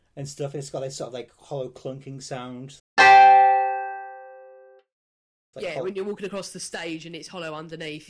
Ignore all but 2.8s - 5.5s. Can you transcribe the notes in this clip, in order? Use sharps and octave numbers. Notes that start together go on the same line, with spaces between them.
G4 C5 G5 A5